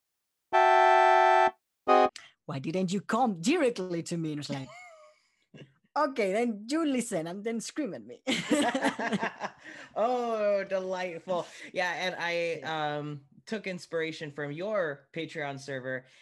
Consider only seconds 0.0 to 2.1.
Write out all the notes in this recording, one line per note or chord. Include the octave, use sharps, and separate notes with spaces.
F#4 E5 G5 A5
C4 F#4 G#4 D#5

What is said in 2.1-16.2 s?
why didn't you come directly to me? And I was like, okay, then you listen and then scream at me. oh, delightful. Yeah. And I um took inspiration from your Patreon server.